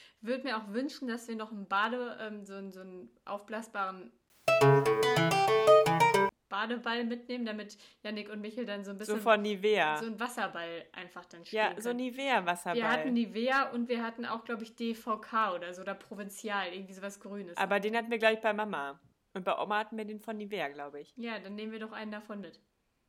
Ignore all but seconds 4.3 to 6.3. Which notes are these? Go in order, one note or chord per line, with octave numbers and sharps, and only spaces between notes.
E5
C#3
A2
B3
E3
G4
A3
D#5
E3
A#4
G3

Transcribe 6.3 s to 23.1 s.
Badeball mitnehmen, damit Yannick und Michel dann so ein bisschen So von Nivea. so einen Wasserball einfach dann spielen ja, so können. Nivea-Wasserball. Wir hatten Nivea und wir hatten auch, glaube ich, DVK oder so, oder Provinzial, irgendwie sowas Grünes. Aber den hatten wir gleich bei Mama. Und bei Oma hatten wir den von Nivea, glaube ich. ja, dann nehmen wir doch einen davon mit.